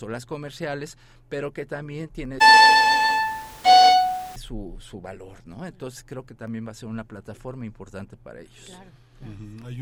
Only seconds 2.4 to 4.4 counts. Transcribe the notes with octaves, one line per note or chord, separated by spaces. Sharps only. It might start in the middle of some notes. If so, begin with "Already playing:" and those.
Already playing: A5
F#5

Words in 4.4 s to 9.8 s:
su, su valor, ¿no? Entonces creo que también va a ser una plataforma importante para ellos. Hay